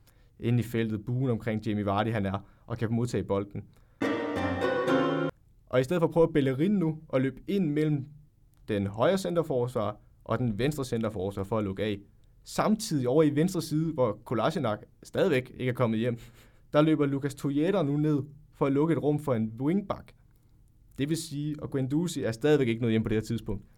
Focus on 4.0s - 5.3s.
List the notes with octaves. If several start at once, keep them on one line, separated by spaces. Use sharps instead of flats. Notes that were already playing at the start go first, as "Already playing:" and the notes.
D4 D#4 A#4 C5 E5
F#2 C4 D4
F#4 B4 C5
D#3 C4 C#4 F4 A4 C6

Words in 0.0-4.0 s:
inde i feltet, buen omkring Jamie Vardy, han er, og kan modtage bolden.